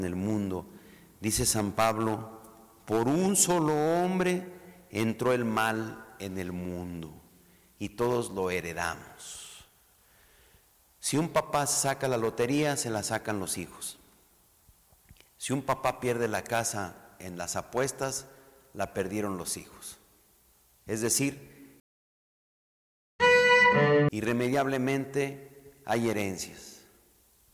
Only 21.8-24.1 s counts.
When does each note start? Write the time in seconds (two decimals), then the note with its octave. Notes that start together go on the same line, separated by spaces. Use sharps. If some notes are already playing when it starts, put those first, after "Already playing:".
23.21 B4
23.75 D3